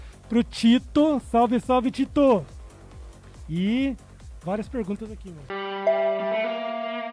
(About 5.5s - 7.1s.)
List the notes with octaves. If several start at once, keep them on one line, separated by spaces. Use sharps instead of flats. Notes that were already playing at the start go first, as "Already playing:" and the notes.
Already playing: G3
E5
G3
A3
A#3